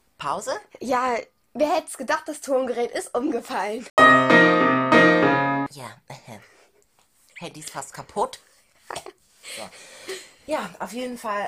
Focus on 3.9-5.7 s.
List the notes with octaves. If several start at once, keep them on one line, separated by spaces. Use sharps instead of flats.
C3 D#5
F3 A#3 D#4
C3
F3 A#3 D#4
C#3